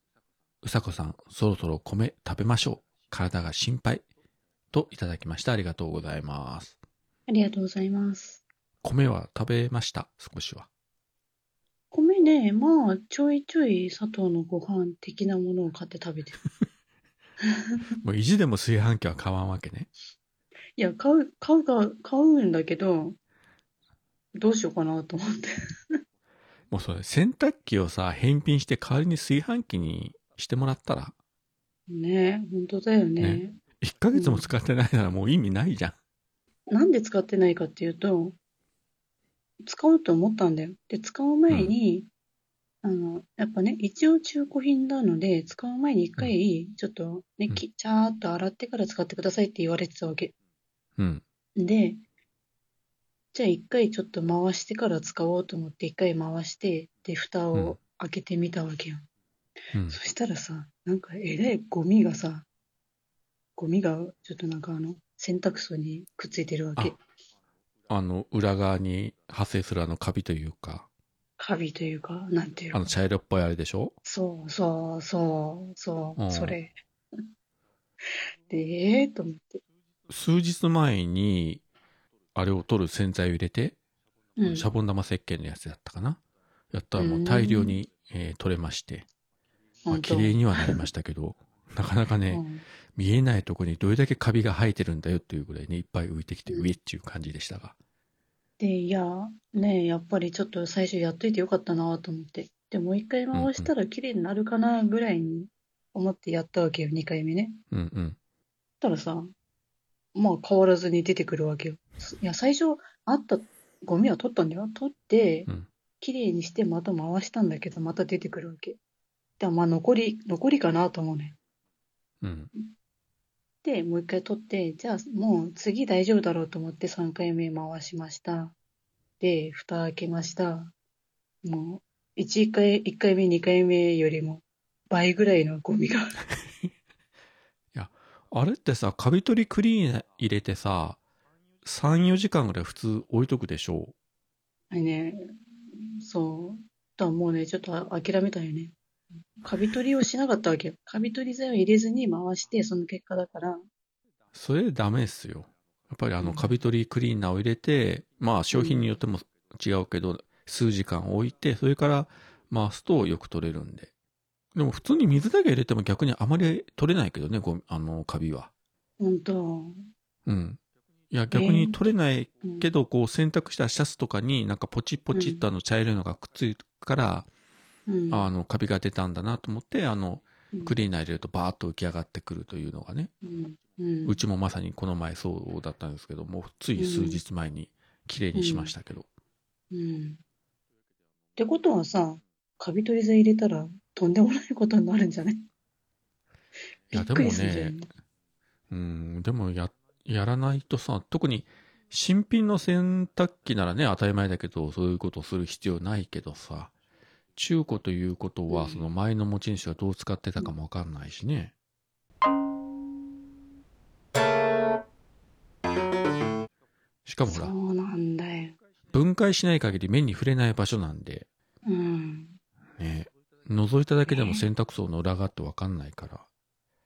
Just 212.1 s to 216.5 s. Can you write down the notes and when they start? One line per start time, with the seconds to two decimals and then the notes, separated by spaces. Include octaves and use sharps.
212.22 C#4 C5 D#5 A#5 C6
214.15 C#3 A3 A#3 A5
215.64 F2
215.76 F#3
215.92 F#3
216.05 D3
216.21 A2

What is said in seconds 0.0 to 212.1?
うさこさん、そろそろ米食べましょう。体が心配。といただきました。ありがとうございます。ありがとうございます。米は食べました？少しは。米ね、まあ、ちょいちょい砂糖のご飯的なものを買って食べてる。もう意地でも炊飯器は買わんわけね。いや、買う、買うか、買うんだけど、どうしようかなと思って。もうそれ、洗濯機をさ、返品して代わりに炊飯器にしてもらったら、ね本当だよね。ね1ヶ月も使ってないならもう意味ないじゃ ん。なんで使ってないかっていうと、使おうと思ったんだよ。で、使う前に、あの、やっぱね、一応中古品なので、使う前に一回、ちょっとね、うんきちゃーっと洗ってから使ってくださいって言われてたわけ。うん。で、じゃあ一回ちょっと回してから使おうと思って一回回して、で、蓋うんを開けてみたわけよ。うん。そしたらさ、なんかえらいゴミがさ、ゴミがちょっとなんかあの、洗濯槽にくっついてるわけ。あの、裏側に発生するあのカビというか、カビというか、なんていうの？あの茶色っぽいあれでしょ？そうそうそう、そう、うん。それ。で、ええー、と思って。数日前に、あれを取る洗剤を入れて、うん。シャボン玉石鹸のやつやったかな？やったらもう大量に、えー取れまして、まあ、本当。綺麗にはなりましたけど、なかなかね、うん見えないとこにどれだけカビが生えてるんだよっていうぐらいね、いっぱい浮いてきて、うん上っていう感じでしたが。で、いや、ねやっぱりちょっと最初やっといてよかったなと思って。で、もう一回回したら綺麗になるかなぐらいに思ってやったわけよ、二回目ね。うんうん。たらさ、まあ変わらずに出てくるわけよ。いや、最初あったゴミは取ったんだよ。取ってうん、綺麗にしてまた回したんだけど、また出てくるわけ。でまあ残り、残りかなと思うね。うん。で、もう一回取って、じゃあもう次大丈夫だろうと思って3回目回しました。で、蓋開けました。も う、1回、1回目、2回目よりも 倍ぐらいのゴミが。あれってさ、カビ取りクリーン入れてさ、3、4時間ぐらい普通置いとくでしょ？あれね、そう。だもうね、ちょっと諦めたよね。カビ取りをしなかったわけよ。カビ取り剤を入れずに回して、その結果だから。それダメっすよ。やっぱりあの、うんカビ取りクリーナーを入れて、まあ商品によっても違うけど、数時間置いて、それから回すとよく取れるんで。でも普通に水だけ入れても逆にあまり取れないけどね、ごあの、カビは。ほんと。うん。いや、逆に取れないけど、こう洗濯したシャツとかになんかポチポチっとあの茶色いのがくっついくから、うん。あの、カビが出たんだなと思って、あの、うんクリーナー入れるとバーッと浮き上がってくるというのがね。うん。うちもまさにこの前そうだったんですけども、つい数日前に綺麗にしましたけど。うん。ってことはさ、カビ取り剤入れたらとんでもないことになるんじゃない？いや、でもね、うん、でもや、やらないとさ、特に新品の洗濯機ならね、当たり前だけど、そういうことをする必要ないけどさ、中古ということは、うんその前の持ち主がどう使ってたかもわかんないしね。